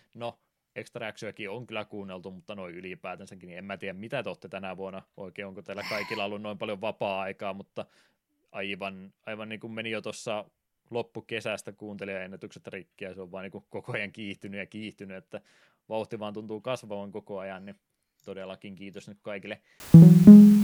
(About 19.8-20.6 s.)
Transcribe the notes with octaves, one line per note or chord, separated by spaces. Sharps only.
E3
F#3
G#3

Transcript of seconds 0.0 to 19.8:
No, Extra on kyllä kuunneltu, mutta noin ylipäätänsäkin, niin en mä tiedä mitä te olette tänä vuonna oikein, onko teillä kaikilla ollut noin paljon vapaa-aikaa, mutta aivan, aivan niin kuin meni jo tuossa loppukesästä kuuntelijaennätykset rikki ja se on vaan niin kuin koko ajan kiihtynyt ja kiihtynyt, että vauhti vaan tuntuu kasvavan koko ajan, niin todellakin kiitos nyt kaikille